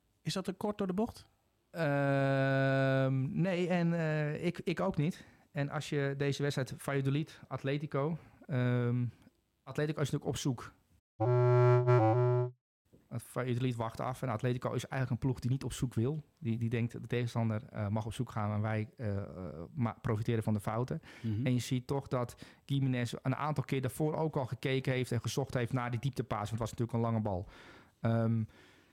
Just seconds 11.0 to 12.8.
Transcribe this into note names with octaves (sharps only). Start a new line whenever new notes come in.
A2
B2
B2
A2
B2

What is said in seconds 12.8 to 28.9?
Want Valladolid wacht af. En Atletico is eigenlijk een ploeg die niet op zoek wil. Die, die denkt, de tegenstander eh, mag op zoek gaan... en wij eh, eh, profiteren van de fouten. Mhm. En je ziet toch dat Gimenez een aantal keer daarvoor ook al gekeken heeft... en gezocht heeft naar die dieptepaas. Want het was natuurlijk een lange bal. Ehm,